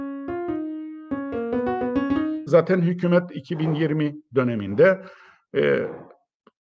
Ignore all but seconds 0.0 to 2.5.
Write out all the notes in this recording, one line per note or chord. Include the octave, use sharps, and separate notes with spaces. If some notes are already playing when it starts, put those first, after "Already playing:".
Already playing: C#4
F4
D#4
C#4
A#3
B3
F#4
B3
C#4
C#4
D#4